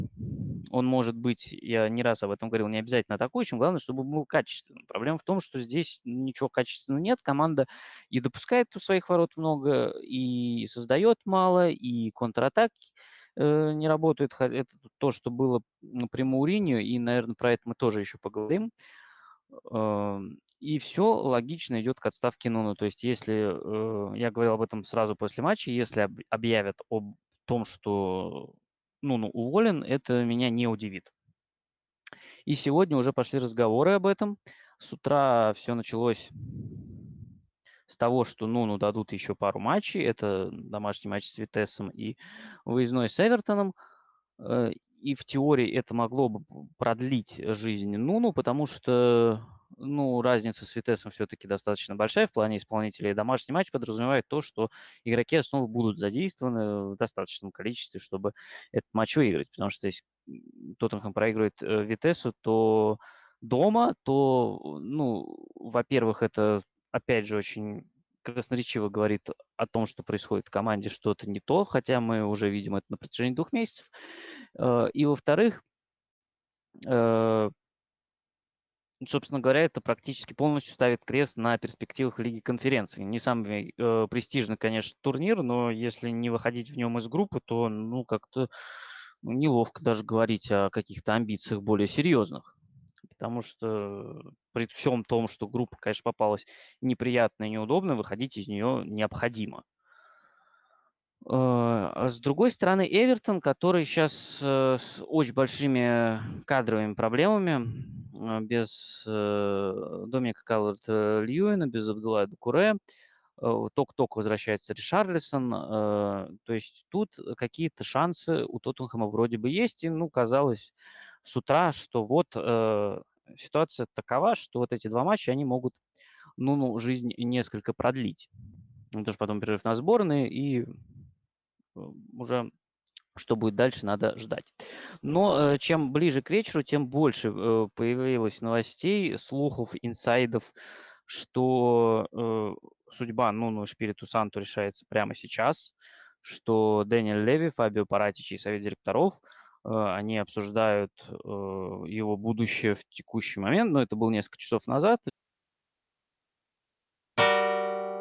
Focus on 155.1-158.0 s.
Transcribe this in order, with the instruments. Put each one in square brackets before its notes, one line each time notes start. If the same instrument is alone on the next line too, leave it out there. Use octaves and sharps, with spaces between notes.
[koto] G3 F#4 A#4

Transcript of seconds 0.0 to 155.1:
он может быть, я не раз об этом говорил, не обязательно атакующим, главное, чтобы был качественным. Проблема в том, что здесь ничего качественного нет, команда и допускает у своих ворот много, и создает мало, и контратаки э, не работают. Это то, что было при Мауринio, и, наверное, про это мы тоже еще поговорим. Э, и все логично идет к отставке Нуну. То есть, если, э, я говорил об этом сразу после матча, если объявят об том, что ну, ну, уволен, это меня не удивит. И сегодня уже пошли разговоры об этом. С утра все началось с того, что Нуну дадут еще пару матчей. Это домашний матч с Витесом и выездной с Эвертоном. Э, и в теории это могло бы продлить жизнь Нуну, потому что ну, разница с Витесом все-таки достаточно большая в плане исполнителей. Домашний матч подразумевает то, что игроки снова будут задействованы в достаточном количестве, чтобы этот матч выиграть. Потому что если Тоттенхэм проигрывает э, Витесу, то дома, то, ну, во-первых, это, опять же, очень красноречиво говорит о том, что происходит в команде что-то не то, хотя мы уже видим это на протяжении двух месяцев. Э, и, во-вторых, э, собственно говоря, это практически полностью ставит крест на перспективах Лиги конференции. Не самый э, престижный, конечно, турнир, но если не выходить в нем из группы, то, ну, как-то ну, неловко даже говорить о каких-то амбициях более серьезных. Потому что при всем том, что группа, конечно, попалась неприятная и неудобная, выходить из нее необходимо. А с другой стороны, Эвертон, который сейчас э, с очень большими кадровыми проблемами, без э, Доминика Калверта Льюина, без Абдулая Дукуре, Э, ток-ток возвращается Ришарлисон. То есть тут какие-то шансы у Тоттенхэма вроде бы есть. И, ну, казалось с утра, что вот ситуация такова, что вот эти два матча, они могут, ну, ну жизнь несколько продлить. Что потом перерыв на сборные, и уже что будет дальше, надо ждать. Но чем ближе к вечеру, тем больше появилось новостей, слухов, инсайдов, что судьба Нуну Шпириту Санту решается прямо сейчас, что Дэниел Леви, Фабио Паратичи и Совет директоров, э, они обсуждают э, его будущее в текущий момент, но это было несколько часов назад, и